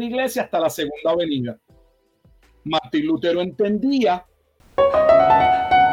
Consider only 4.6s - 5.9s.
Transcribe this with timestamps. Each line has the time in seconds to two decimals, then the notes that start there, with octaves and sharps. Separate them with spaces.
4.78 C#5
4.94 D#5
5.09 E5
5.19 F#5
5.30 A5
5.40 F#5
5.71 F#5